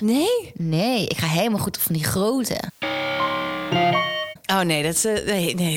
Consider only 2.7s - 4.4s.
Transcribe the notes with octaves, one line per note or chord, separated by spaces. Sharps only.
D#4 C#5
C6
C#3 F3 F5 F7
D#5 C#6 C#7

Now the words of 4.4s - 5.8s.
Oh nee, dat uh, nee, nee.